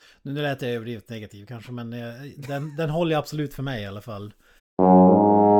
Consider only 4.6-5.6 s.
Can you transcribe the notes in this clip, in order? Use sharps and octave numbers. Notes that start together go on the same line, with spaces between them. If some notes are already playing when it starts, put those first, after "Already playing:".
F#2
G#2